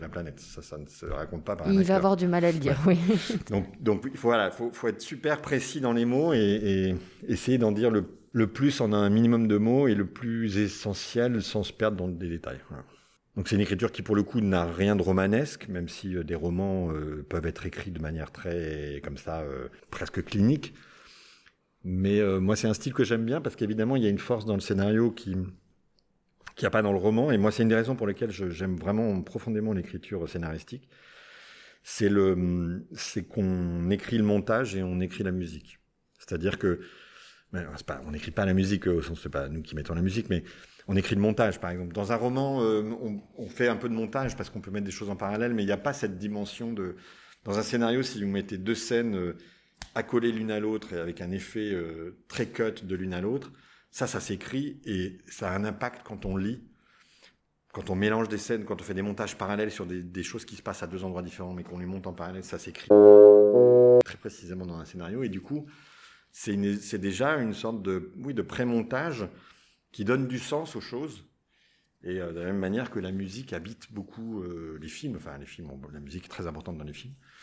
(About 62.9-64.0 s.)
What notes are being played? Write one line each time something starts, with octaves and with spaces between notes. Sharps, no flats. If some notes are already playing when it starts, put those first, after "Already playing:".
Already playing: G#2
B2